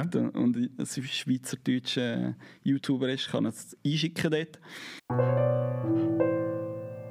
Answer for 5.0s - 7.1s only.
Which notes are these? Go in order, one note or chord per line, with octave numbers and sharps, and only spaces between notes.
B2
C5
C#5
D5
A2
E3
C5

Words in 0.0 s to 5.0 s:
und und ein schweizerdeutscher äh, YouTuber ist, kann es einschicken dort.